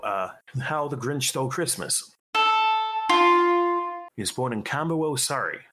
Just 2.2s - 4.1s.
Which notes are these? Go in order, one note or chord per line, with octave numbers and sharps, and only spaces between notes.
A4
F4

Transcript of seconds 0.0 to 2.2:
uh, How the Grinch Stole Christmas.